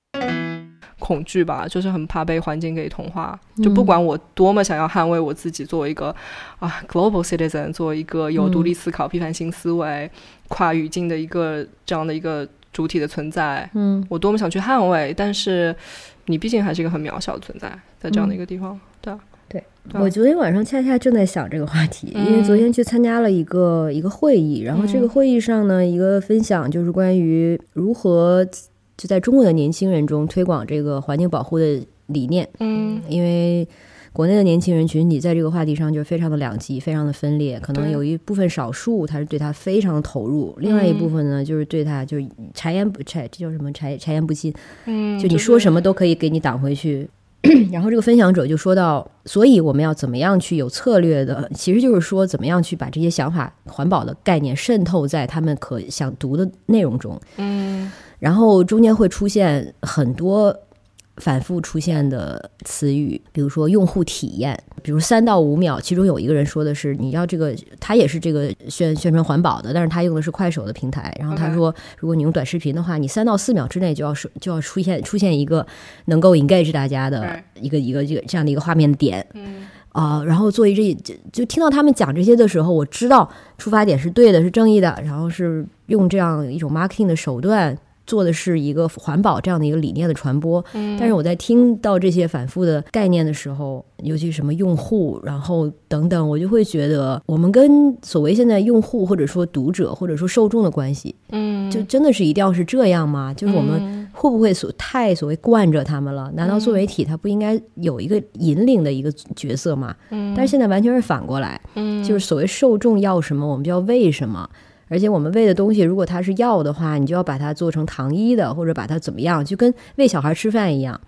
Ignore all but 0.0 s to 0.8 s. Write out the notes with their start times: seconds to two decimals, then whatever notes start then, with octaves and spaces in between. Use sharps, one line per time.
0.14 C#4
0.21 B3
0.28 E3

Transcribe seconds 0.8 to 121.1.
恐惧吧，就是很怕被环境给同化。就不管我多么想要捍卫我自己，作为一个 啊 global citizen，作为一个有独立思考、批判性思维、跨语境的一个这样的一个主体的存在，嗯，我多么想去捍卫，但是你毕竟还是一个很渺小的存在，在这样的一个地方。我昨天晚上恰恰正在想这个话题，因为昨天去参加了一个一个会议，然后这个会议上呢，一个分享就是关于如何就在中国的年轻人中推广这个环境保护的理念。嗯，因为国内的年轻人群体在这个话题上就非常的两极，非常的分裂，可能有一部分少数他是对他非常的投入，另外一部分呢就是对他就是柴言不柴，这叫什么柴柴言不进，嗯，就你说什么都可以给你挡回去。然后这个分享者就说到，所以我们要怎么样去有策略的，其实就是说怎么样去把这些想法、环保的概念渗透在他们可想读的内容中。嗯，然后中间会出现很多。反复出现的词语，比如说用户体验，比如三到五秒。其中有一个人说的是，你要这个，他也是这个宣宣传环保的，但是他用的是快手的平台。然后他说，如果你用短视频的话，你三到四秒之内就要是就要出现出现一个 能够 engage 大家的一个一个这个这样的一个画面点。嗯啊，然后作为这就就听到他们讲这些的时候，我知道出发点是对的，是正义的，然后是用这样一种 marketing 的手段。做的是一个环保这样的一个理念的传播，但是我在听到这些反复的概念的时候，尤其什么用户，然后等等，我就会觉得我们跟所谓现在用户或者说读者或者说受众的关系，嗯，就真的是一定要是这样吗？就是我们会不会所太所谓惯着他们了？难道做媒体他不应该有一个引领的一个角色吗？嗯，但是现在完全是反过来，嗯，就是所谓受众要什么，我们就要为什么。而且我们喂的东西，如果它是药的话，你就要把它做成糖衣的，或者把它怎么样，就跟喂小孩吃饭一样。